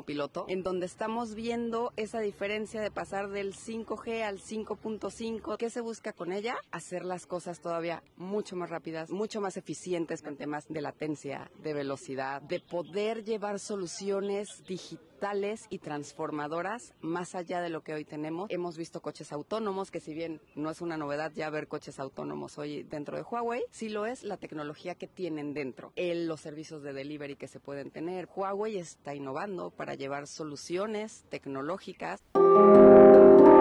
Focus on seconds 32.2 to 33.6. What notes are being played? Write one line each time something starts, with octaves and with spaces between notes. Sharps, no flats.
F3 G4
G#3
F3 C4
F3
D3 C4
D3
D4
D#4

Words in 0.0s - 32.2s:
piloto en donde estamos viendo esa diferencia de pasar del 5G al 5.5. ¿Qué se busca con ella? Hacer las cosas todavía mucho más rápidas, mucho más eficientes con temas de latencia, de velocidad, de poder llevar soluciones digitales y transformadoras más allá de lo que hoy tenemos. Hemos visto coches autónomos, que si bien no es una novedad ya ver coches autónomos hoy dentro de Huawei, sí lo es la tecnología que tienen dentro, el, los servicios de delivery que se pueden tener. Huawei está innovando para llevar soluciones tecnológicas